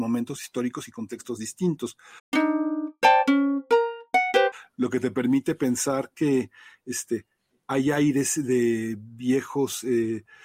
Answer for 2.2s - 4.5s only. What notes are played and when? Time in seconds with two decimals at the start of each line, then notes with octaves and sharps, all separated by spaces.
2.33 D4 D#4
3.03 C5 D5 G5 A5
3.27 C#4
3.71 A#4 A#5
4.14 F#5
4.34 G4 B4 C5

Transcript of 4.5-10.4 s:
lo que te permite pensar que este, hay aires de viejos eh,